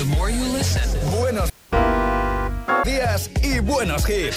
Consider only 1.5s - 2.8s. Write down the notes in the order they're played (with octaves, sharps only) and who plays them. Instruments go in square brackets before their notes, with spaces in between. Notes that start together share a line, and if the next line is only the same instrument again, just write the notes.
[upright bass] G1 D2 [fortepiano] A#3 E4 [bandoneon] F4 G4 B4
[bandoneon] B3 C4 F#4 [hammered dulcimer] A4 C#5 F5